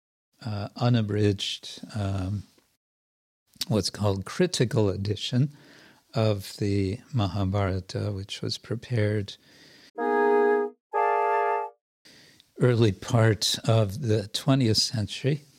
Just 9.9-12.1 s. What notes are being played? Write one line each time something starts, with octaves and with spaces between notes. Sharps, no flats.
A#3 B3 D#4 G#4
G#4 A#4 D5 F5 G#5 A5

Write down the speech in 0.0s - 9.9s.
uh, unabridged, um, what's called critical edition of the Mahabharata, which was prepared